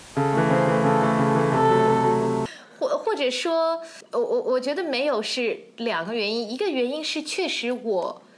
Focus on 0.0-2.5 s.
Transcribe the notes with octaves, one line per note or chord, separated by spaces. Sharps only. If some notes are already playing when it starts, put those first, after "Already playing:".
C#3 A4
E3 A3
C#3 C5
E3 A3
C#3 A4
E3 A3
C#3
E3 A3
C3 A4
F#3 A3
C3
F#3 A3
C3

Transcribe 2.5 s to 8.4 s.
或或者说，我我我觉得没有是两个原因，一个原因是确实我